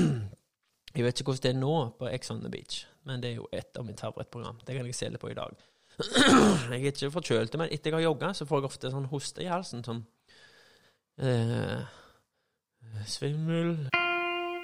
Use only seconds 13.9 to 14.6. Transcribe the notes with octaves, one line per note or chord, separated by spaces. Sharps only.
F4